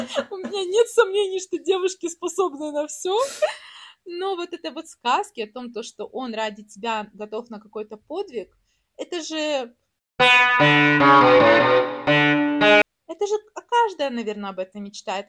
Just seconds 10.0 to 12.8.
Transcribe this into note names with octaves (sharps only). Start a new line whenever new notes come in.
B3
D3
C#3
B2
A2
B2
D3
G#3